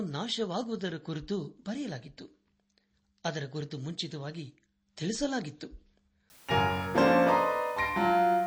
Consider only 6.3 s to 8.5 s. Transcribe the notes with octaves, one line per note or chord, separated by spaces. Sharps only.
F#1 A#4 G#5 A#6 F7
F3 A#3 C#4 D4 A4 C5
B4 D5 D#5 A#5 C6
A5 C6 A#6 D7
F#3 F4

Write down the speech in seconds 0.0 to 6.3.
ನಾಶವಾಗುವುದರ ಕುರಿತು ಬರೆಯಲಾಗಿತ್ತು. ಅದರ ಕುರಿತು ಮುಂಚಿತವಾಗಿ ತಿಳಿಸಲಾಗಿತ್ತು.